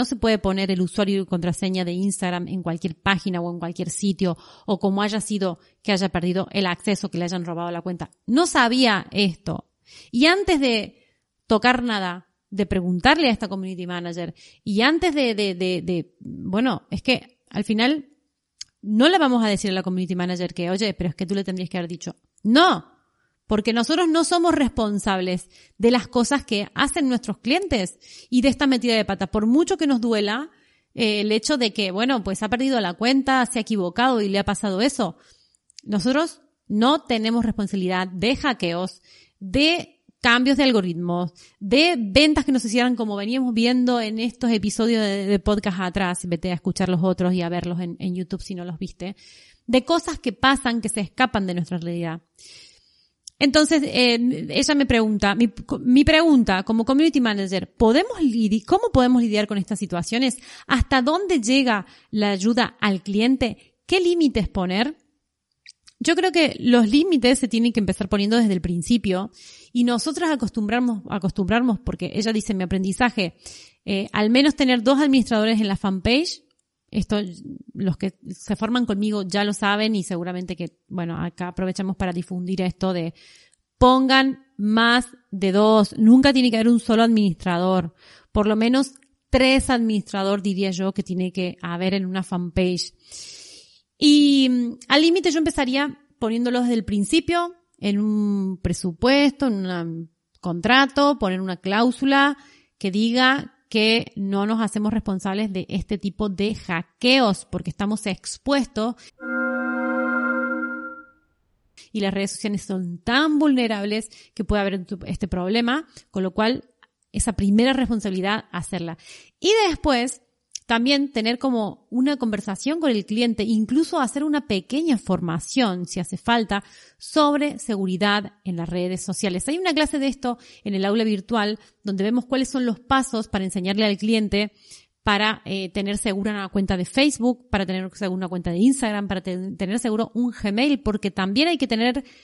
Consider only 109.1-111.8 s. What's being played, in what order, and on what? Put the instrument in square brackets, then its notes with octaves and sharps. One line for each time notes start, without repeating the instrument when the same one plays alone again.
[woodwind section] B3 C5 [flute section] D#4 F6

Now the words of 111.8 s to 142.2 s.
y las redes sociales son tan vulnerables que puede haber este problema, con lo cual esa primera responsabilidad hacerla. Y después también tener como una conversación con el cliente, incluso hacer una pequeña formación, si hace falta, sobre seguridad en las redes sociales. Hay una clase de esto en el aula virtual donde vemos cuáles son los pasos para enseñarle al cliente para eh, tener segura una cuenta de Facebook, para tener segura una cuenta de Instagram, para tener seguro un Gmail, porque también hay que tener